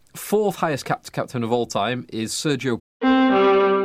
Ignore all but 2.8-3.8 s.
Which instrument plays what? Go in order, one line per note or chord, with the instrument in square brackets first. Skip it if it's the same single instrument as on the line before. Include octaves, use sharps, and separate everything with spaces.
[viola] C4
G3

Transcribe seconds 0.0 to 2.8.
fourth highest cap- captain of all time is Sergio